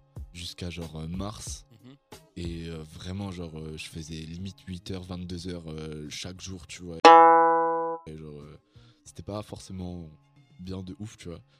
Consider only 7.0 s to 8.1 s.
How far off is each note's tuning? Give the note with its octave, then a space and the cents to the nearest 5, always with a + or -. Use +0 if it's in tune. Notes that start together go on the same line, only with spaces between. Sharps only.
E3 +5